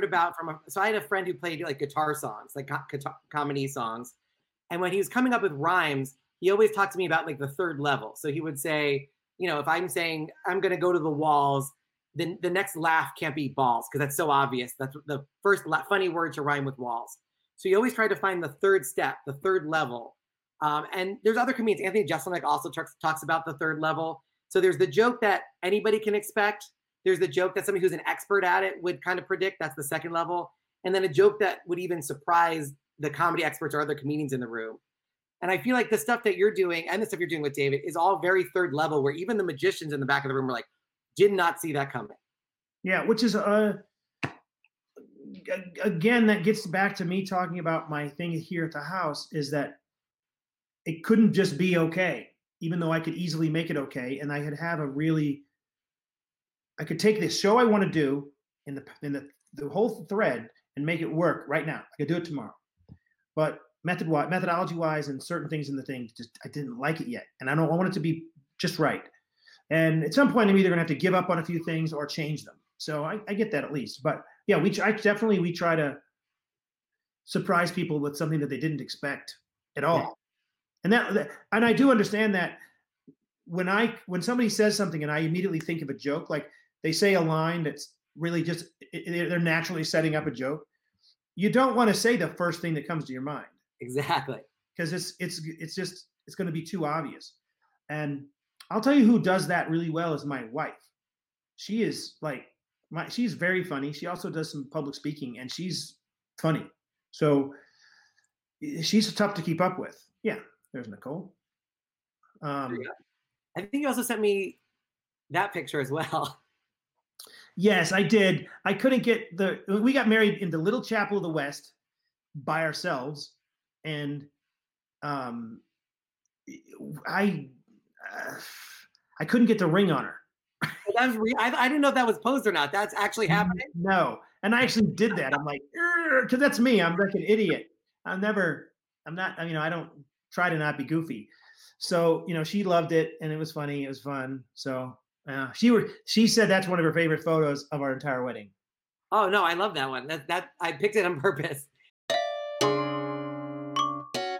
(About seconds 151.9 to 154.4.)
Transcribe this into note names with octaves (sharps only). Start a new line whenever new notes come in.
D5 E5 F5
C#3 D4 G#4 C6
C#6 D6
C#4 F#4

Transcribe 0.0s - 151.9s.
about from a, so I had a friend who played like guitar songs, like guitar, comedy songs, and when he was coming up with rhymes, he always talked to me about like the third level. So he would say, you know, if I'm saying I'm going to go to the walls, then the next laugh can't be balls because that's so obvious. That's the first la- funny word to rhyme with walls. So you always try to find the third step, the third level. Um, and there's other comedians. Anthony Jeselnik also talks, talks about the third level. So there's the joke that anybody can expect. There's the joke that somebody who's an expert at it would kind of predict. That's the second level. And then a joke that would even surprise the comedy experts or other comedians in the room. And I feel like the stuff that you're doing and the stuff you're doing with David is all very third level, where even the magicians in the back of the room are like, did not see that coming. Yeah, which is uh again that gets back to me talking about my thing here at the house is that it couldn't just be okay, even though I could easily make it okay, and I could have a really I could take this show I want to do in the in the the whole thread and make it work right now. I could do it tomorrow, but method wise, methodology wise, and certain things in the thing just I didn't like it yet, and I don't I want it to be just right. And at some point, I'm either going to have to give up on a few things or change them. So I, I get that at least. But yeah, we I definitely we try to surprise people with something that they didn't expect at all. Yeah. And that, and I do understand that when I when somebody says something and I immediately think of a joke, like they say a line that's really just they're naturally setting up a joke. You don't want to say the first thing that comes to your mind Exactly. because it's it's it's just it's going to be too obvious. And I'll tell you who does that really well is my wife. She is like my she's very funny. She also does some public speaking and she's funny. So she's tough to keep up with. Yeah, there's Nicole. Um, I think you also sent me that picture as well. Yes, I did. I couldn't get the. We got married in the Little Chapel of the West by ourselves, and um, I uh, I couldn't get the ring on her. That was re- I, I didn't know if that was posed or not. That's actually happening. No, and I actually did that. I'm like, because that's me. I'm like an idiot. I'm never. I'm not. I mean, I don't try to not be goofy. So you know, she loved it, and it was funny. It was fun. So uh, she were. She said that's one of her favorite photos of our entire wedding. Oh no, I love that one. That that I picked it on purpose.